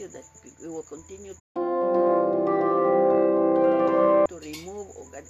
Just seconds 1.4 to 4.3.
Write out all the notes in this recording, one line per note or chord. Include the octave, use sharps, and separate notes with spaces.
C4 F4
G3
F4
E3
E3 F4
G4
C4 F4
G3
E3 C5
E3
G5
C4 F5
E5
D5
G3 C5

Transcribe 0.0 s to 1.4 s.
you that we will continue